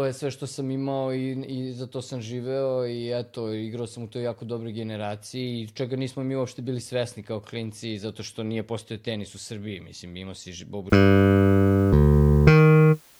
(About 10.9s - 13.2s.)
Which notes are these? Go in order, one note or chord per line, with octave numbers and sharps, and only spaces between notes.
G2
D2
D#3